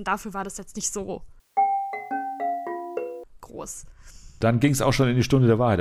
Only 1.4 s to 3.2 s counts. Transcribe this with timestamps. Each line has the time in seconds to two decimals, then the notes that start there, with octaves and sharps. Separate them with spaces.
1.57 G5
1.93 F#5
2.11 C#4
2.40 F5
2.67 F4
2.97 B4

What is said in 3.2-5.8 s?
groß. Dann ging es auch schon in die Stunde der Wahrheit.